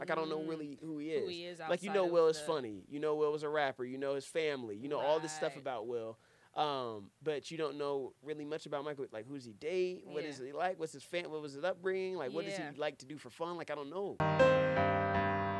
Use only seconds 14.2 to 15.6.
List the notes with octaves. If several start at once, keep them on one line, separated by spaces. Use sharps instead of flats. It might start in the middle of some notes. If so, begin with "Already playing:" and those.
Already playing: G2 D#3
C4 C5
G2
G2